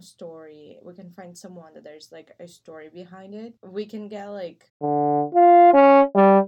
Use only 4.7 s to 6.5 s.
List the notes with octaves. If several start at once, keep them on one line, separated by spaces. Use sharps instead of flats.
D3
F4
C#4
G3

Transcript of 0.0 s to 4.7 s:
story, we can find someone that there's like a story behind it, we can get like